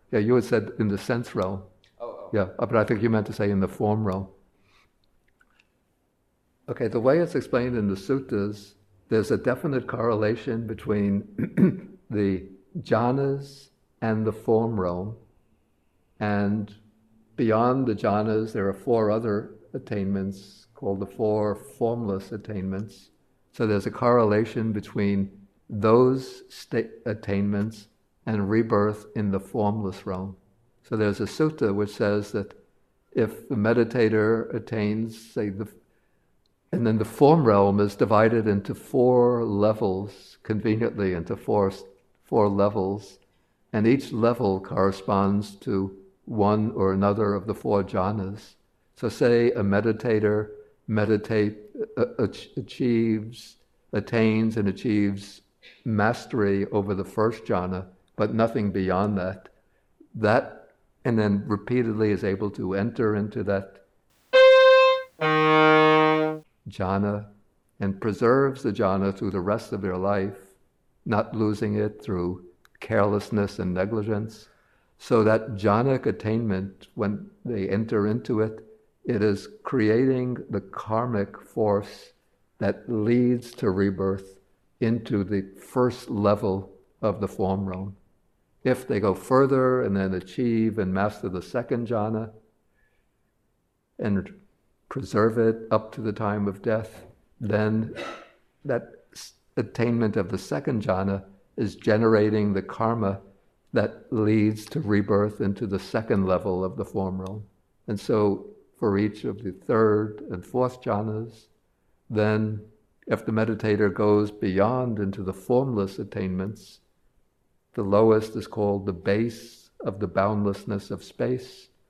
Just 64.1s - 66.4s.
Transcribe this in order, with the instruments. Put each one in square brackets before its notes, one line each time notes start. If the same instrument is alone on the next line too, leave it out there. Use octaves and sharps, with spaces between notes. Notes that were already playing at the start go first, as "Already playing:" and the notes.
[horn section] C5
D#3